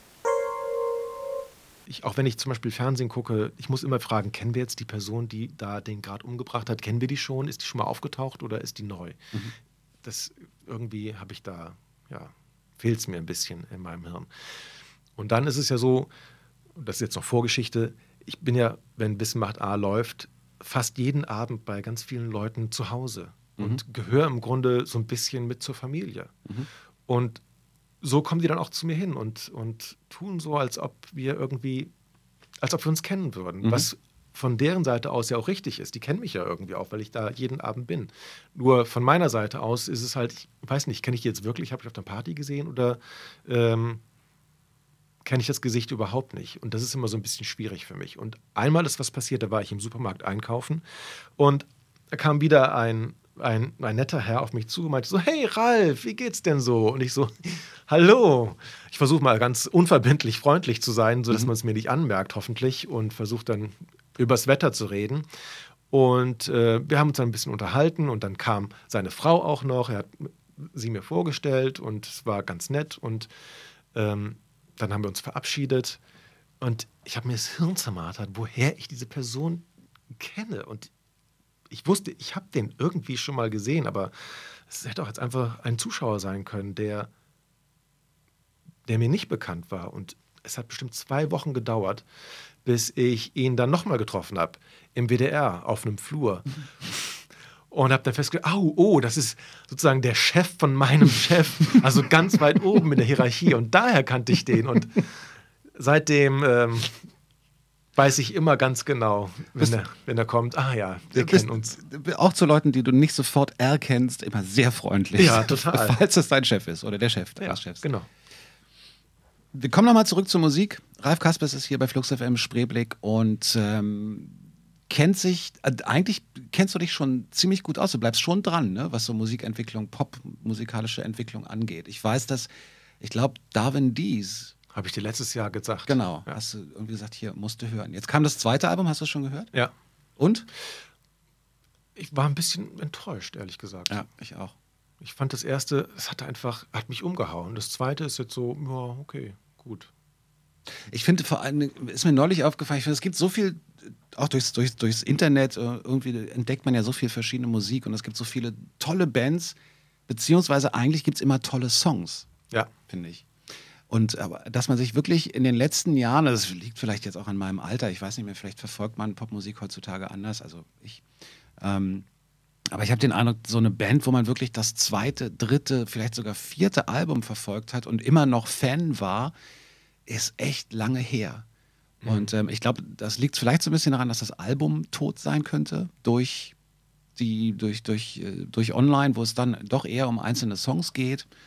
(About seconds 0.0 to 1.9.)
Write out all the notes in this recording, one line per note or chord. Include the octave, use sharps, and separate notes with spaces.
A#4 C5 C#5 C6